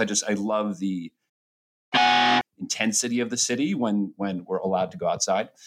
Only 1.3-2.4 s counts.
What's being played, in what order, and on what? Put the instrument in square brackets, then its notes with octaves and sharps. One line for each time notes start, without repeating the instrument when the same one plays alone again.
[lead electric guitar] B2 G#5 [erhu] F#5